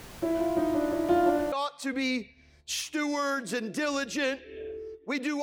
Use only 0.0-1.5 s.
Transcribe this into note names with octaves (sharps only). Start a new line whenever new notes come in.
E4
F4
D#4
D4
E4
F4
D4